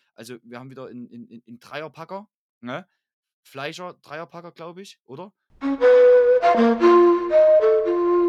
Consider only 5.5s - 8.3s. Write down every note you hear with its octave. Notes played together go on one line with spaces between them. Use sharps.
C#4
B4
F5
A#3
F4
D#5
A4
F4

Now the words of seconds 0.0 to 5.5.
Also wir haben wieder in, in, in, Dreierpacker, ne? Fleischer, Dreierpacker, glaube ich, oder?